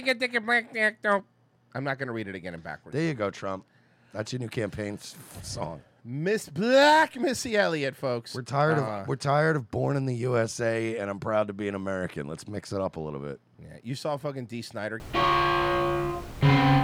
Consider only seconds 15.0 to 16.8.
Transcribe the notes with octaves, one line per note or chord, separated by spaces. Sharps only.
F4 C#5
C#3 C4 B4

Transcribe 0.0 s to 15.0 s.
ding ding ding ding dong." I'm not going to read it again in backwards. There you go, Trump. That's your new campaign song. Miss Black Missy Elliott, folks. We're tired Uh, of we're tired of born in the USA, and I'm proud to be an American. Let's mix it up a little bit. Yeah, you saw fucking Dee Snider